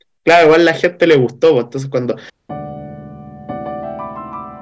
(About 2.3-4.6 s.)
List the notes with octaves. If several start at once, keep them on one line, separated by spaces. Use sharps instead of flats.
E1 D2 D3 D5 F#5
D2 C3 E3 D5 F#5
D5 F#5
E5 G5
B5 D6
C6 E6
B5 D6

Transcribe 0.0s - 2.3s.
claro, igual la gente le gustó, pues, entonces cuando